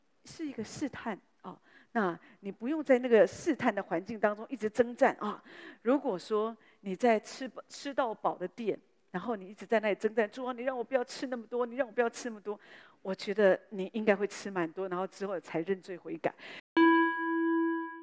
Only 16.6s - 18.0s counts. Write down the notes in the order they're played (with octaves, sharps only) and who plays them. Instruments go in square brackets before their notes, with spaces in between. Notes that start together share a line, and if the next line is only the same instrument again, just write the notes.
[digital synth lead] E4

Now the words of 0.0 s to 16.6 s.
是一个试探啊，那你不用在那个试探的环境当中一直征战啊。如果说你在吃吃到饱的店。然后你一直在那里征战，说，你让我不要吃那么多，你让我不要吃那么多。我觉得你应该会吃蛮多，然后之后才认罪悔改。